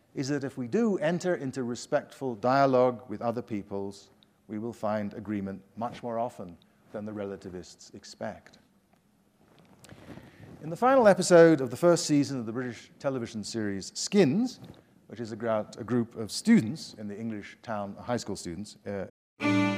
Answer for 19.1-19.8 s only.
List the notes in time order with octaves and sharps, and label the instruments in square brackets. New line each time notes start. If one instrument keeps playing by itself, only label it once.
[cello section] A2 G3 D4